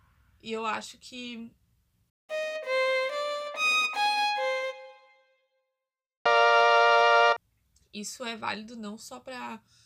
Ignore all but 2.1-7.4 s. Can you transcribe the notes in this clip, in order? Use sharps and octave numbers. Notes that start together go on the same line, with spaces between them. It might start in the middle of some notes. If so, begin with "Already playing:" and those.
D#5
C5
D5
D#6
G#5
C5
A#4 D5 F5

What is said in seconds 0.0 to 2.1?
e eu acho que